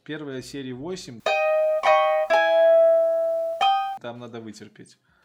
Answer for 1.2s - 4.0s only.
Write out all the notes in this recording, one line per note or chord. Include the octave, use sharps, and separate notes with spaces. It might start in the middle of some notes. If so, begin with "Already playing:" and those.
D#5 G5
D#5 G5 B5 C#6
E4 G#5
G5 D#6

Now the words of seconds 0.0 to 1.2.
Первая серия 8,